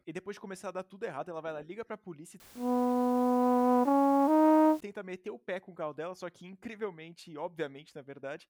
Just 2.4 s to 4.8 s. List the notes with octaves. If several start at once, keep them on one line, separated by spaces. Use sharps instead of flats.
B3
C#4
D#4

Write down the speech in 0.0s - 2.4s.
E depois de começar a dar tudo errado, ela vai lá, liga pra polícia e